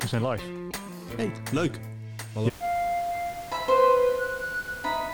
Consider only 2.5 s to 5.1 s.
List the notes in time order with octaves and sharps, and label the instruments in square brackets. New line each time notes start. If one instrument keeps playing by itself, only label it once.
[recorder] F5
[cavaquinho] E5 B5
[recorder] B4 [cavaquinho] C5
[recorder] F#6
[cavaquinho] D#4 B5 [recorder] E5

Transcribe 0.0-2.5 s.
We zijn live. Hey, leuk. Hallo.